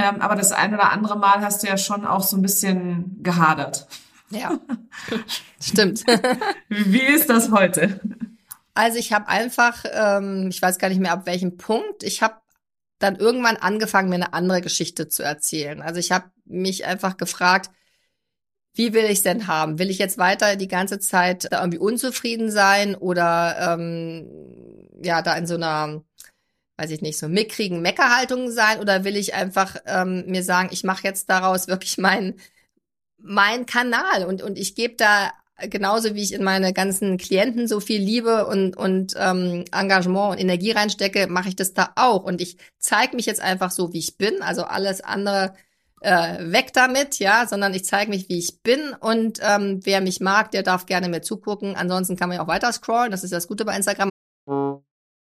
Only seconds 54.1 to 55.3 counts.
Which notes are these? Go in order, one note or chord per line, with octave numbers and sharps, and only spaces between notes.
C#3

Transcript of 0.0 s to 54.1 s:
Ähm, aber das ein oder andere Mal hast du ja schon auch so ein bisschen gehadert. Ja, stimmt. Wie ist das heute? Also ich habe einfach, ähm, ich weiß gar nicht mehr ab welchem Punkt, ich habe dann irgendwann angefangen, mir eine andere Geschichte zu erzählen. Also ich habe mich einfach gefragt, wie will ich denn haben? Will ich jetzt weiter die ganze Zeit irgendwie unzufrieden sein oder ähm, ja da in so einer, weiß ich nicht, so mickrigen Meckerhaltung sein oder will ich einfach ähm, mir sagen, ich mache jetzt daraus wirklich mein mein Kanal und und ich gebe da genauso wie ich in meine ganzen Klienten so viel Liebe und, und ähm, Engagement und Energie reinstecke, mache ich das da auch. Und ich zeige mich jetzt einfach so, wie ich bin. Also alles andere äh, weg damit, ja, sondern ich zeige mich, wie ich bin. Und ähm, wer mich mag, der darf gerne mir zugucken. Ansonsten kann man ja auch weiter scrollen. Das ist das Gute bei Instagram.